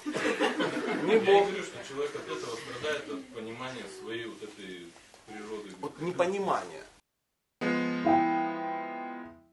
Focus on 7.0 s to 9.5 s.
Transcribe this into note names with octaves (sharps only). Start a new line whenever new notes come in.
F3 G#3 B3
E4 E5 G5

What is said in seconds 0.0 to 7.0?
Не Я Бог. говорю, что человек от этого страдает от понимания своей вот этой природы. Вот непонимание